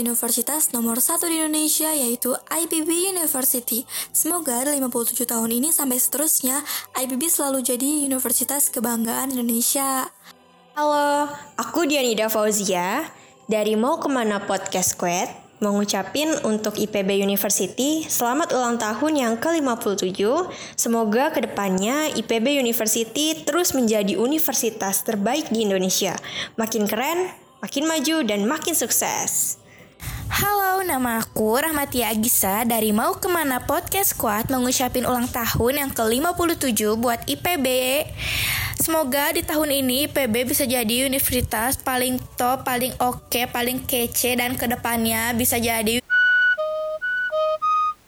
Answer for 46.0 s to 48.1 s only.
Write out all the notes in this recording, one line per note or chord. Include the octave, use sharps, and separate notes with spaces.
F#6
D#5
F#6
D#5
D#6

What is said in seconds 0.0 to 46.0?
universitas nomor 1 di Indonesia yaitu IPB University. Semoga dari 57 tahun ini sampai seterusnya IPB selalu jadi universitas kebanggaan Indonesia. Halo, aku Dianida Fauzia dari Mau Ke mana Podcast Squad mau ngucapin untuk IPB University selamat ulang tahun yang ke-57. Semoga ke depannya IPB University terus menjadi universitas terbaik di Indonesia. Makin keren, makin maju, dan makin sukses. Halo, nama aku Rahmatia Agisa dari Mau Ke mana Podcast Squad mengucapin ulang tahun yang ke-57 buat IPB. Semoga di tahun ini IPB bisa jadi universitas paling top, paling oke, okay, paling kece, dan ke depannya bisa jadi